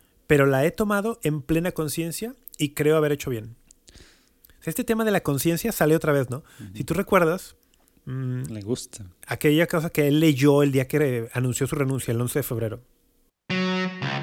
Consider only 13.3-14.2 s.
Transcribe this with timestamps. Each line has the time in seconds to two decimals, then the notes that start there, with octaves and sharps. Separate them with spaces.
13.50 F#3
14.02 C#2